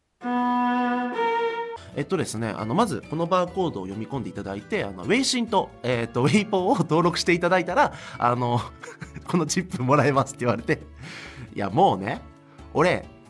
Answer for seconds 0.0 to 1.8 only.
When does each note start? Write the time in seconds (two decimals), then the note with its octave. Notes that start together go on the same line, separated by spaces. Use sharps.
0.24 B3
1.15 A#4